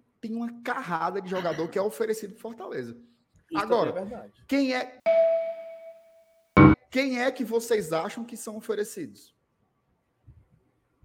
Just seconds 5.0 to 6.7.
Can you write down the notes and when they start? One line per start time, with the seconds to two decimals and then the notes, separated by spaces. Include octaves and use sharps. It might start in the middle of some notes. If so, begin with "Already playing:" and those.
5.06 E5
6.57 C#2 G2 D#4